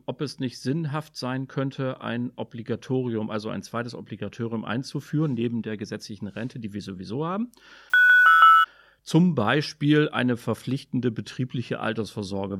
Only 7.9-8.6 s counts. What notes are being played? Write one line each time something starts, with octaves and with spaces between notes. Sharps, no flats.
F#6
F#6
E6
E6